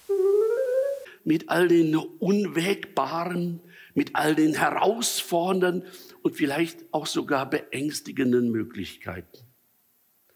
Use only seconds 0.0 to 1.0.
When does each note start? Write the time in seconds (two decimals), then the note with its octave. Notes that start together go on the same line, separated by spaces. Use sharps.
0.09 G4
0.17 F#4
0.25 G4
0.33 G#4
0.41 A4
0.50 A#4
0.57 C5
0.66 B4
0.74 C5
0.82 C#5